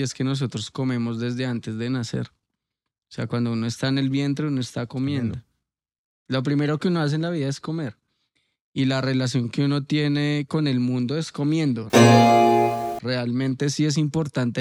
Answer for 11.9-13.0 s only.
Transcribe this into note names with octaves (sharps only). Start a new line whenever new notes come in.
A#2 F4 G#4 C#5 D5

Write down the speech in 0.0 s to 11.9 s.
es que nosotros comemos desde antes de nacer. O sea, cuando uno está en el vientre, uno está comiendo. Lo primero que uno hace en la vida es comer. Y la relación que uno tiene con el mundo es comiendo.